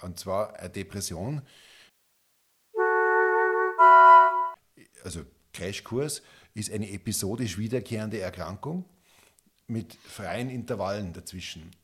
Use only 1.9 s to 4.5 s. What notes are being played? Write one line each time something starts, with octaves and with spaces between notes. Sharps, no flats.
F#4 A4
F#4 E5 B5 F6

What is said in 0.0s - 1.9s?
Und zwar eine Depression,